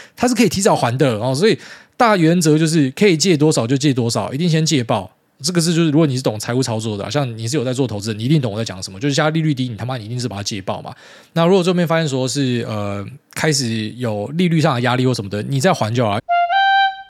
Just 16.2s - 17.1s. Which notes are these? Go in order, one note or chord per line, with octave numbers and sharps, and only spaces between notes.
F5
F5
G5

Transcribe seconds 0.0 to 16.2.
它是可以提早还的哦。所以大原则就是可以借多少就借多少，一定先借爆。这个是就是如果你是懂财务操作的，像你是有在做投资，你一定懂我在讲什么。就是现在利率低，你他妈你一定是把它借爆嘛。那如果这边发现说是呃开始有利率上的压力或什么的，你再还就好。